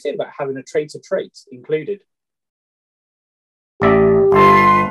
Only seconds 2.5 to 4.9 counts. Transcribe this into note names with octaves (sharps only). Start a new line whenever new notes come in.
A1 G4 D5 E5
G1 F4 A4 B4 C6